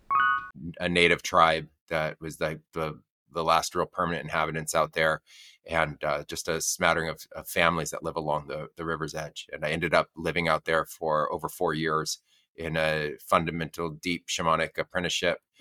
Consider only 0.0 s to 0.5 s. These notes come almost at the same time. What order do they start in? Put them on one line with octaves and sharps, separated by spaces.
C#6 D#6 F#6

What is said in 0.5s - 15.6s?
a native tribe that was the, the, the last real permanent inhabitants out there, and uh, just a smattering of, of, families that live along the, the river's edge. And I ended up living out there for over four years in a fundamental, deep shamanic apprenticeship